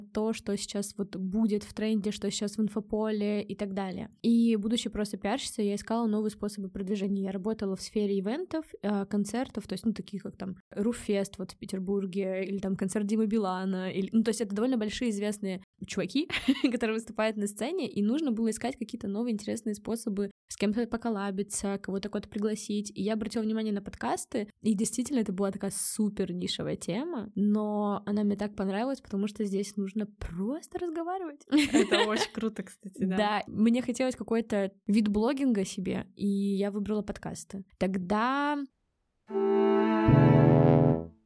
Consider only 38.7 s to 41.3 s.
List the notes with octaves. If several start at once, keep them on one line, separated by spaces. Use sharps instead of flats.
A3 E4 G4
E2 B2 D3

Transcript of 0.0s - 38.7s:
то, что сейчас вот будет в тренде, что сейчас в инфополе и так далее. И будучи просто пиарщицей, я искала новые способы продвижения. Я работала в сфере ивентов, э, концертов, то есть, ну, таких как там Руфест вот в Петербурге, или там концерт Димы Билана, или, ну, то есть это довольно большие известные чуваки, которые выступают на сцене, и нужно было искать какие-то новые интересные способы с кем-то поколабиться, кого-то куда-то пригласить. И я обратила внимание на подкасты, и действительно это была такая супер нишевая тема, но она мне так понравилась, потому что здесь нужно просто разговаривать. Это очень круто, кстати, да. Да, мне хотелось какой-то вид блогинга себе, и я выбрала подкасты. Тогда,